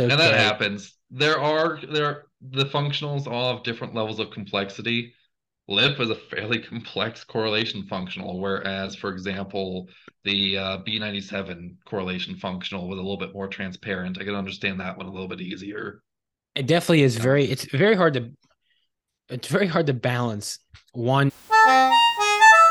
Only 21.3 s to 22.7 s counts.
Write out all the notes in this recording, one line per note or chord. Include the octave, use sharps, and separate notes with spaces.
A4
C4
A#5
G#4
A5
E5